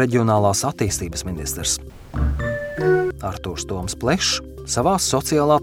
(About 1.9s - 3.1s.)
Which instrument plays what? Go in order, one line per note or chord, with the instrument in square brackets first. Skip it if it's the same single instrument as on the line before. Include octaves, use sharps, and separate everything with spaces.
[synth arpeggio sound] C#2 A#2 D3
[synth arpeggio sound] A#2 A6 [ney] D5
[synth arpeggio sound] D#3 A#4 [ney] F#4